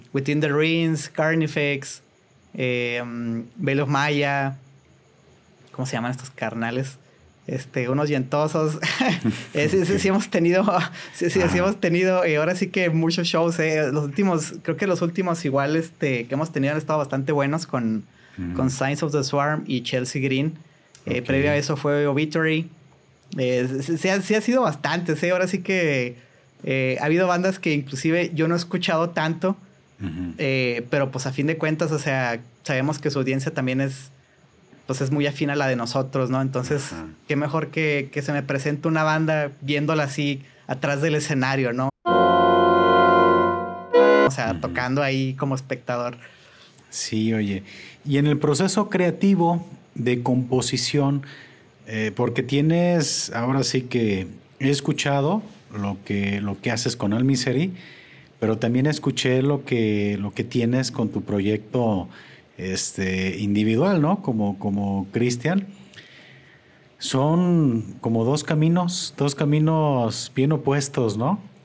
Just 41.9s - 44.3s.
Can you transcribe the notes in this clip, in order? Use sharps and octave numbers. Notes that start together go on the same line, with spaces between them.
F#2 F3 A#3 F4 B4
G#3 C#4 F4 B4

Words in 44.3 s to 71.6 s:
O sea, tocando ahí como espectador. Sí, oye. Y en el proceso creativo de composición, porque tienes ahora sí que he escuchado lo que, lo que haces con Al Misery, pero también escuché lo que, lo que tienes con tu proyecto este, individual, ¿no? Como, como Cristian. Son como dos caminos, dos caminos bien opuestos, ¿no?